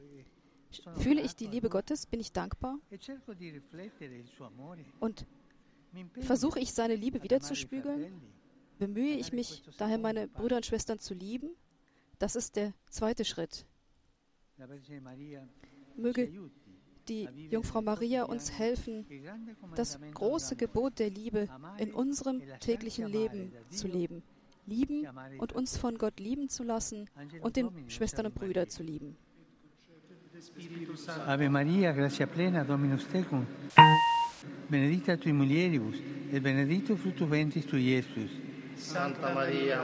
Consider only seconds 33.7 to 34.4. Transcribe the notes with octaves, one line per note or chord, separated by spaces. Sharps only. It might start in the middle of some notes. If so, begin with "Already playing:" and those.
D#3 A#5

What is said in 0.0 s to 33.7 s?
Fühle ich die Liebe Gottes? Bin ich dankbar? Und versuche ich seine Liebe wiederzuspiegeln? Bemühe ich mich daher, meine Brüder und Schwestern zu lieben? Das ist der zweite Schritt. Möge die Jungfrau Maria uns helfen, das große Gebot der Liebe in unserem täglichen Leben zu leben. Lieben und uns von Gott lieben zu lassen und den Schwestern und Brüdern zu lieben. Ave Maria, grazia plena, Dominus tecum,